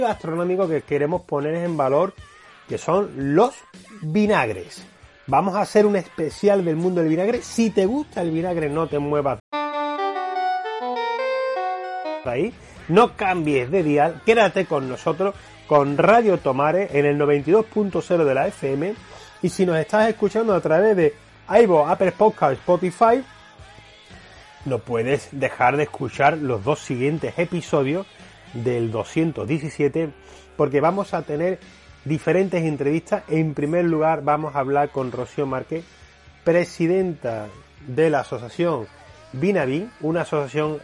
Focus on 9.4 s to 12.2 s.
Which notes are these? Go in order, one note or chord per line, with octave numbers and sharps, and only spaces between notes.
D4
D4
G4
F#4
F#5
A4
B3
A#4
C5
F#4
F#5
D#4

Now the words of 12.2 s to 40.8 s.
de ahí. No cambies de dial. Quédate con nosotros, con Radio Tomare, en el 92.0 de la FM. Y si nos estás escuchando a través de iVoox, Apple Podcast, Spotify, no puedes dejar de escuchar los dos siguientes episodios del 217 porque vamos a tener diferentes entrevistas. En primer lugar, vamos a hablar con Rocío Márquez, presidenta de la asociación Vinavin, una asociación